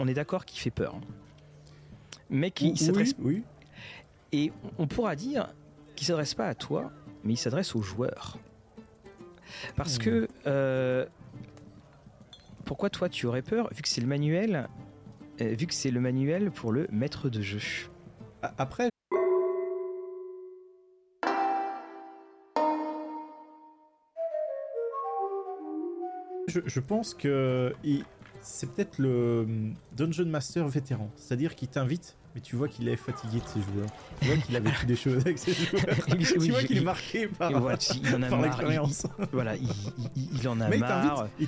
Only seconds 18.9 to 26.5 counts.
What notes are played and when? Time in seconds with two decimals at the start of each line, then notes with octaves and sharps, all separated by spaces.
19.12 F#4 G4 E5
21.23 E4 G4
22.56 D#4
24.16 E5
24.30 D#5
24.47 C#5
24.73 A#4
24.92 C#6
25.04 G5
25.18 G4
25.45 F#5
25.58 D#4
25.80 F4
25.99 F#5
26.28 F#4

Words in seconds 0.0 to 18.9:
on est d'accord qu'il fait peur, hein. mais qui s'adresse. Oui, Et on pourra dire qu'il s'adresse pas à toi, mais il s'adresse aux joueurs. Parce hmm. que euh, pourquoi toi tu aurais peur vu que c'est le manuel vu que c'est le manuel pour le maître de jeu. Après,